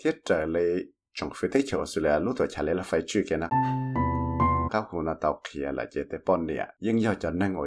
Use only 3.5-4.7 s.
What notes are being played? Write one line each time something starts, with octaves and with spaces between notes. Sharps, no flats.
C3 A5
E2 B5
E2 C6